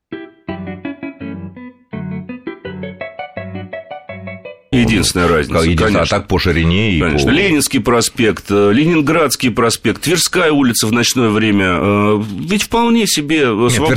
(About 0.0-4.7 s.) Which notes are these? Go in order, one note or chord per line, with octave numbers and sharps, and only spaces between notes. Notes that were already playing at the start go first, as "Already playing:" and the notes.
E4 G4
F#2 E3 G3 E4 G4
D4 F#4
C#4 E4
C#4 E4
F#2 E3 G3 A3 C#4
B3
F#2 D3 F#3 A3
A3
B3
E4 G4
F#2 D3 F#3 G4 B4
A4 C#5
C#5 E5
D5 F#5
G2 F#3 C#5 E5
D4 F#4
C#5 E5
D5 F#5
G2 F#3 C#5 E5
C#5 E5
B4 D5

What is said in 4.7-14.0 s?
Единственная разница, единственная, конечно. А так по ширине и Конечно. по... Ленинский проспект, э, Ленинградский проспект, Тверская улица в ночное время, э, ведь вполне себе Нет, свободно.